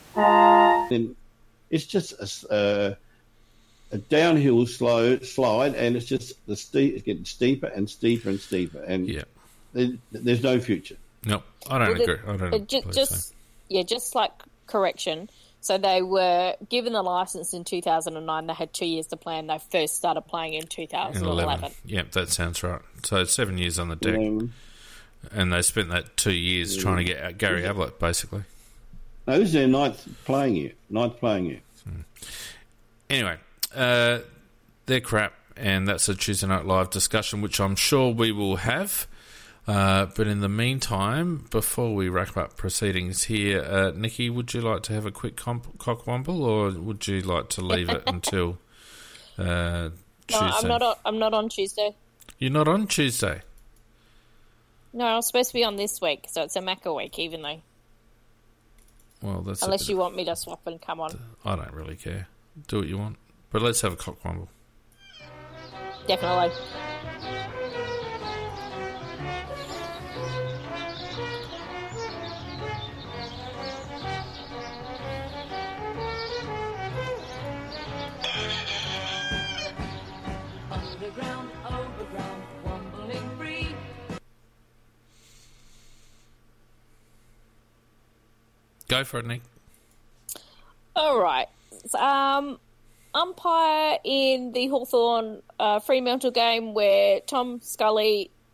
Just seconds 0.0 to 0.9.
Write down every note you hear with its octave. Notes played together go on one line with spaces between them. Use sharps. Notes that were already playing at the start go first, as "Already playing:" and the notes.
G#3 F4 A5 A#5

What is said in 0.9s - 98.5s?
then it's just a, uh, a downhill slow slide, and it's just the steep, it's getting steeper and steeper and steeper, and yeah, there, there's no future. No, I don't well, agree. I don't. Just, just yeah, just like correction. So they were given the license in 2009. They had two years to plan. They first started playing in 2011. Yeah, that sounds right. So seven years on the deck. Um, and they spent that two years yeah. trying to get Gary Ablett, basically. No, this is their ninth playing year. Ninth playing year. Hmm. Anyway, uh, they're crap, and that's a Tuesday Night Live discussion, which I'm sure we will have. Uh, but in the meantime, before we wrap up proceedings here, uh, Nikki, would you like to have a quick comp- cockwomble, or would you like to leave it until uh, Tuesday? No, I'm not. On, I'm not on Tuesday. You're not on Tuesday. No, I was supposed to be on this week, so it's a Macca week, even though. Well, that's unless you want me to swap and come on. I don't really care. Do what you want, but let's have a cock cockwomble. Definitely. Underground, overground, wumbling free. Go for it, Nick. All right. Um, umpire in the Hawthorn uh, Fremantle game where Tom Scully